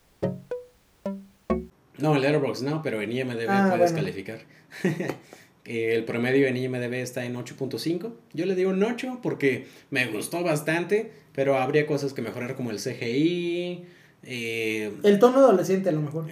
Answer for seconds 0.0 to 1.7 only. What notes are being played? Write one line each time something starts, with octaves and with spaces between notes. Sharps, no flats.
A2 C#3 F#3 D#5
B4
G3
C#2 F3 A3 A#3 F#4 C#7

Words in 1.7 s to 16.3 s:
No, en Letterboxd no, pero en IMDB ah, puedes calificar. el promedio en IMDB está en 8.5. Yo le di un 8 porque me gustó bastante, pero habría cosas que mejorar como el CGI. Eh, el tono adolescente a lo mejor.